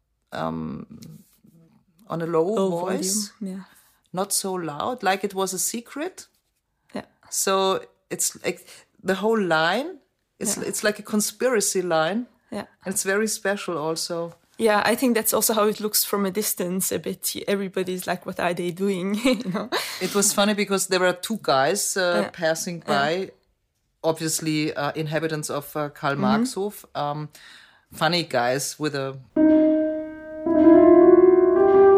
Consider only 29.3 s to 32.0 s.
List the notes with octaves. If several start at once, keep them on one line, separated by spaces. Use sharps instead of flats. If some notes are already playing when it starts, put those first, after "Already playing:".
D#4
E4
D#4
E4
F4
F#4
G4
G4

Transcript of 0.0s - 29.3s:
um, on a low, low voice, volume, yeah. not so loud, like it was a secret. Yeah. So it's like the whole line. It's yeah. it's like a conspiracy line. Yeah. And it's very special also. Yeah, I think that's also how it looks from a distance a bit. Everybody's like, what are they doing? you know? It was funny because there were two guys uh, yeah. passing by, yeah. obviously uh, inhabitants of uh, Karl mm -hmm. Marxhof, um, funny guys with a